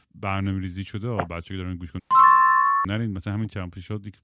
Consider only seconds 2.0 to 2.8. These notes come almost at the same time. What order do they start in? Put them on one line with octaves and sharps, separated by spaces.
C6 E6 C#6 A6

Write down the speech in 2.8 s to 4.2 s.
نرین مثلا همین چند پیش تو